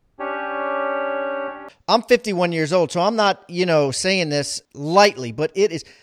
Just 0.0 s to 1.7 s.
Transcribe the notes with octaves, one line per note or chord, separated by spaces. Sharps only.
C#4 D4 G4 C#5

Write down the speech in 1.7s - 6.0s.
I'm 51 years old, so I'm not, you know, saying this lightly, but it is